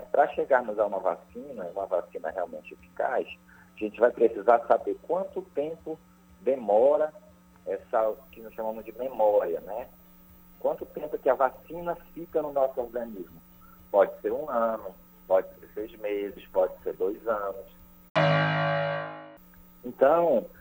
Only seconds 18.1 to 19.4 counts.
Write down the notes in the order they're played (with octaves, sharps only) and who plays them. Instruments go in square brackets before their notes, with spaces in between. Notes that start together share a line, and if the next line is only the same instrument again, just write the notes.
[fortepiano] G#1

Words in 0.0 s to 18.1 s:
Para chegarmos a uma vacina, uma vacina realmente eficaz, a gente vai precisar saber quanto tempo demora essa que nós chamamos de memória, né? Quanto tempo que a vacina fica no nosso organismo? Pode ser um ano, pode ser seis meses, pode ser dois anos.